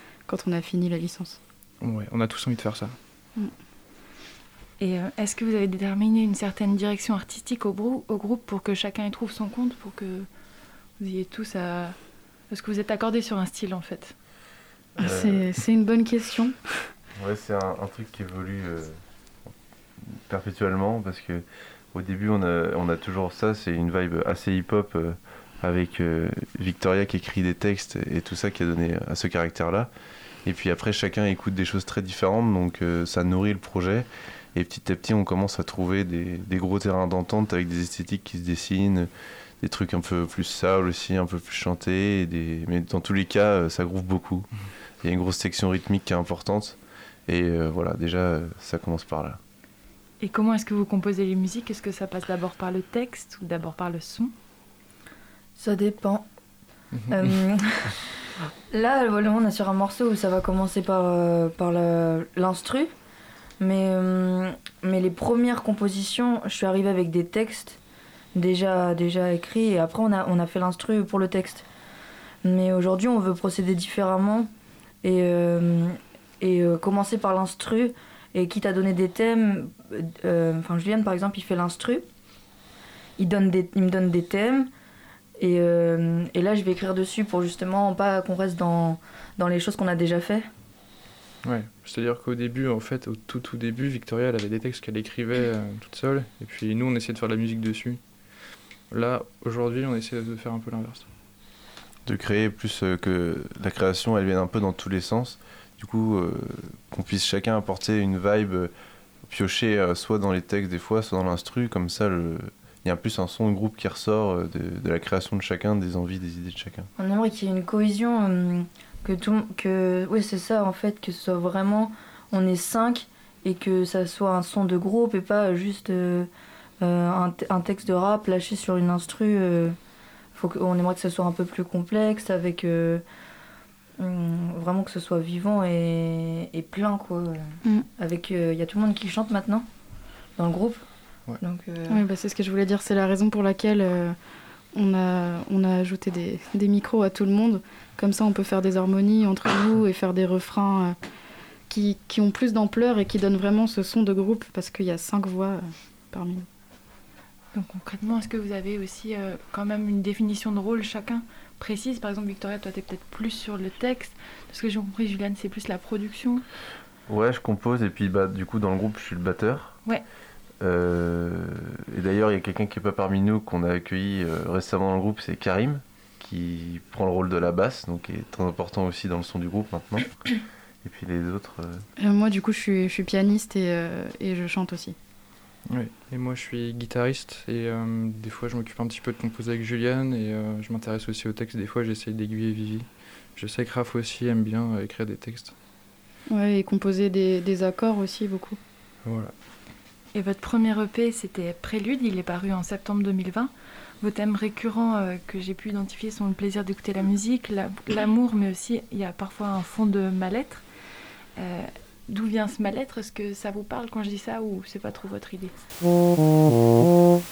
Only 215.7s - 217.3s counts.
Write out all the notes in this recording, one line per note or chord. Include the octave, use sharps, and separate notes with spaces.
F3
D#3
A#2
F3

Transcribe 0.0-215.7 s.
quand on a fini la licence. Ouais, on a tous envie de faire ça. Mm. Et euh, est-ce que vous avez déterminé une certaine direction artistique au, au, groupe pour que chacun y trouve son compte, pour que vous ayez tous à... Est-ce que vous êtes accordés sur un style en fait ah, c'est, une bonne question. Ouais, c'est un, un truc qui évolue perpétuellement parce que au début, on a, on a toujours ça, c'est une vibe assez hip-hop euh, avec euh, Victoria qui écrit des textes et tout ça qui a donné à ce caractère-là. Et puis après, chacun écoute des choses très différentes, donc euh, ça nourrit le projet. Et petit à petit, on commence à trouver des, des gros terrains d'entente avec des esthétiques qui se dessinent, des trucs un peu plus soul aussi, un peu plus chantés. Des... Mais dans tous les cas, ça groove beaucoup. Il y a une grosse section rythmique qui est importante. Et voilà, déjà, ça commence par là. Et comment est-ce que vous composez les musiques? Est-ce que ça passe d'abord par le texte ou d'abord par le son? Ça dépend. euh, là, on est sur un morceau où ça va commencer par, euh, par l'instru. Mais, euh, mais les premières compositions, je suis arrivée avec des textes déjà, déjà écrits et après on a, on a fait l'instru pour le texte. Mais aujourd'hui, on veut procéder différemment et, euh, et commencer par l'instru et qui t'a donné des thèmes. Euh, enfin, Julien, par exemple, il fait l'instru. Il, donne il me donne des thèmes. Et, euh, et, là, je vais écrire dessus pour justement pas qu'on reste dans, dans les choses qu'on a déjà fait. Ouais, c'est-à-dire qu'au début, en fait, au tout tout début, Victoria, elle avait des textes qu'elle écrivait euh, toute seule, et puis nous, on essayait de faire de la musique dessus. Là, aujourd'hui, on essaie de faire un peu l'inverse. De créer plus que la création, elle vienne un peu dans tous les sens, du coup, euh, qu'on puisse chacun apporter une vibe euh, piocher euh, soit dans les textes des fois, soit dans l'instru, comme ça il y a plus un son de groupe qui ressort de, la création de chacun, des envies, des idées de chacun. On aimerait qu'il y ait une cohésion, que tout, que, oui c'est ça en fait, que ce soit vraiment, on est cinq et que ça soit un son de groupe et pas juste un, un, texte de rap lâché sur une instru. faut on aimerait que ça soit un peu plus complexe avec Hum, vraiment que ce soit vivant et, plein quoi. Mm. Avec il euh, y a tout le monde qui chante maintenant dans le groupe. Donc euh, bah, c'est ce que je voulais dire, c'est la raison pour laquelle euh, on a on a ajouté des, des, micros à tout le monde. Comme ça on peut faire des harmonies entre nous et faire des refrains qui, qui, ont plus d'ampleur et qui donnent vraiment ce son de groupe parce qu'il y a cinq voix parmi nous. Donc concrètement, est-ce que vous avez aussi quand même une définition de rôle chacun précise? Par exemple, Victoria, toi, tu es peut-être plus sur le texte. Parce que j'ai compris, Juliane, c'est plus la production. Ouais, je compose. Et puis, bah, du coup, dans le groupe, je suis le batteur. Ouais. Euh, et d'ailleurs, il y a quelqu'un qui est pas parmi nous, qu'on a accueilli euh, récemment dans le groupe, c'est Karim, qui prend le rôle de la basse, donc qui est très important aussi dans le son du groupe maintenant. et puis les autres. Euh, moi, du coup, je suis, je suis pianiste et, et je chante aussi. Oui, et moi je suis guitariste et euh, des fois je m'occupe un petit peu de composer avec Juliane et euh, je m'intéresse aussi aux textes. Des fois j'essaye d'aiguiller Vivi. Je sais que Raph aussi aime bien euh, écrire des textes. Ouais, et composer des, des, accords aussi beaucoup. Voilà. Et votre premier EP c'était Prélude, il est paru en septembre 2020. Vos thèmes récurrents que j'ai pu identifier sont le plaisir d'écouter la musique, l'amour, mais aussi il y a parfois un fond de mal-être. D'où vient ce mal-être? Est-ce que ça vous parle quand je dis ça ou c'est pas trop votre idée?